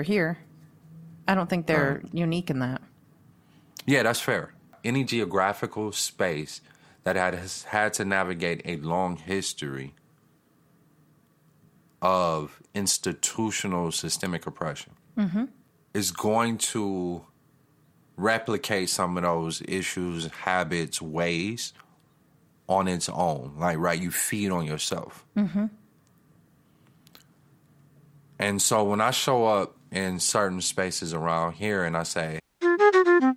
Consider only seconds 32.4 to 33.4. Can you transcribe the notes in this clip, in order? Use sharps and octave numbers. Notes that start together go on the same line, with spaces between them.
F4
G#4
F#4
F4
C4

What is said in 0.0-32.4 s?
here. I don't think they're unique in that. Yeah, that's fair. Any geographical space that has had to navigate a long history of institutional systemic oppression mm-hmm. is going to replicate some of those issues, habits, ways on its own. Like, right, you feed on yourself. Mm-hmm. And so when I show up in certain spaces around here and I say,